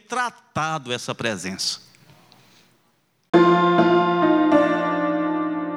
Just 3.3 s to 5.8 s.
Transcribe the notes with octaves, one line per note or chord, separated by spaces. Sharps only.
F3 F4
F3 F4
D#4
D4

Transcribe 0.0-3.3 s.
tratado essa presença?